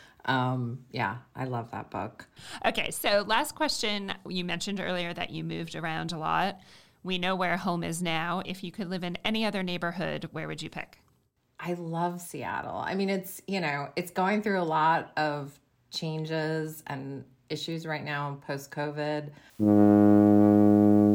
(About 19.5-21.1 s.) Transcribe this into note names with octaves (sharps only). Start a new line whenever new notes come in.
G#2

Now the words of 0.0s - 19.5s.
Um, yeah, I love that book. Okay, so last question. You mentioned earlier that you moved around a lot. We know where home is now. If you could live in any other neighborhood, where would you pick? I love Seattle. I mean, it's, you know, it's going through a lot of changes and issues right now post COVID,